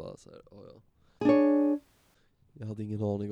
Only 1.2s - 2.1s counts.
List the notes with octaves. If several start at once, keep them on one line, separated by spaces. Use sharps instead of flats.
D4 G#4 C#5